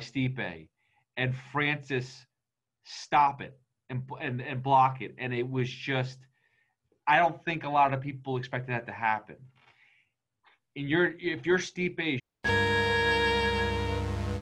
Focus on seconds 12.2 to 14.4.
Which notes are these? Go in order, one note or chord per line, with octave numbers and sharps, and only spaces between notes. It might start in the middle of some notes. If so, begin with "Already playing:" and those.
C#2 G2 A#4 G#6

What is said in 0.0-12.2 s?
Stipe and Francis stop it and, and and block it and it was just I don't think a lot of people expected that to happen. In your if you're Stipe's